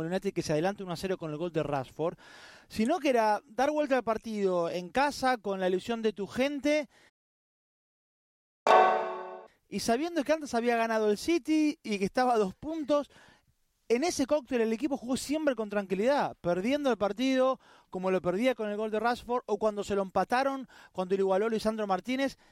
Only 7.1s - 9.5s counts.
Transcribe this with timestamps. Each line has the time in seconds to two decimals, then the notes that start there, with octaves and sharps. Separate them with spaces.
8.67 F#3 A3 D4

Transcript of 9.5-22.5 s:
y sabiendo que antes había ganado el City y que estaba a dos puntos en ese cóctel el equipo jugó siempre con tranquilidad, perdiendo el partido como lo perdía con el gol de Rashford o cuando se lo empataron cuando lo igualó Lisandro Martínez